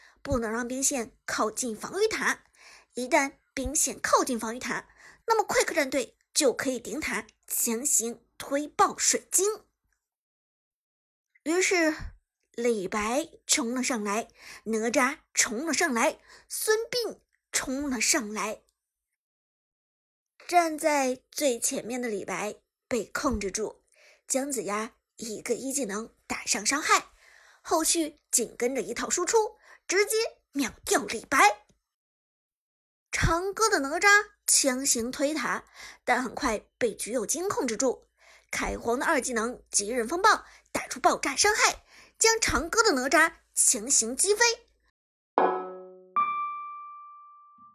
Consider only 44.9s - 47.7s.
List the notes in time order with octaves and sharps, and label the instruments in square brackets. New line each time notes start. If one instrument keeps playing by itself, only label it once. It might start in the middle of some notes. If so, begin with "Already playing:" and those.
[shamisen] F#3
[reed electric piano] D6